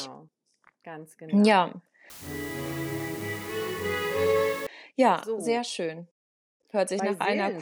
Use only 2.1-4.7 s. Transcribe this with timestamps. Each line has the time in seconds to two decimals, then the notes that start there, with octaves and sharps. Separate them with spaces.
2.23 E2 D3 E4 G#4
2.55 E2 C#3 E3
2.87 G#2 E3
3.18 G#2 E3 E4 G#4
3.49 G#2 E3 F#4 A4
3.80 F#2 E3 G#4 B4
4.12 F#2 E3 A4 C#5